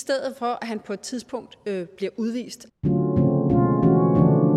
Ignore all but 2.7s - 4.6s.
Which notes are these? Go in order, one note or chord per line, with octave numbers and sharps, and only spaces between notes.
D3 F#3 A3 C#4 F4
C#3 F3 A3 C4
B2 G#3 C#4 F4
E3 A3 C#4 F#4
D3 F3 A3 D4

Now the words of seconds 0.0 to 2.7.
stedet for at han på et tidspunkt øh, bliver udvist